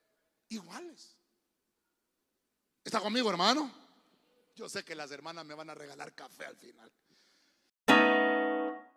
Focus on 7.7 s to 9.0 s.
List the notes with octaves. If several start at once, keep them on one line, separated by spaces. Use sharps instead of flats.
A3 B3 C#4 D#4